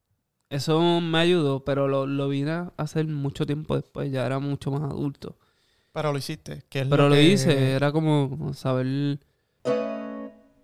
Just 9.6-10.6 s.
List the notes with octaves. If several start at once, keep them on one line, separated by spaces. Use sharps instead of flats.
A3 C#4 B4 C#5 D#5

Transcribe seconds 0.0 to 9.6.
eso me ayudó, pero lo, lo vine a hacer mucho tiempo después, ya era mucho más adulto. Pero lo hiciste. Que es Pero lo que- hice, era como, saber...